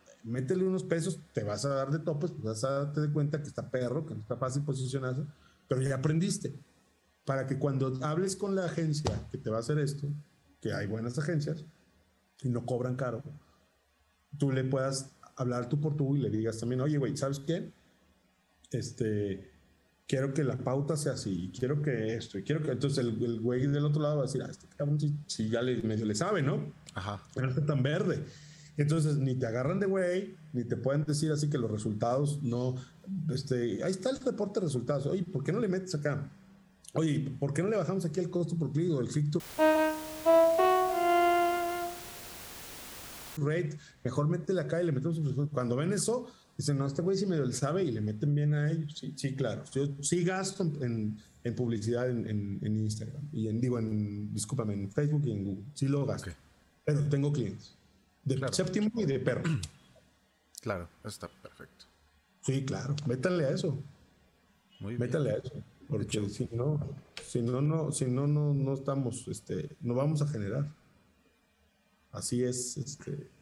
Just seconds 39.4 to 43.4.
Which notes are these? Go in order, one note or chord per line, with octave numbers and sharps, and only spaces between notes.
D#4
E4
F#4
F4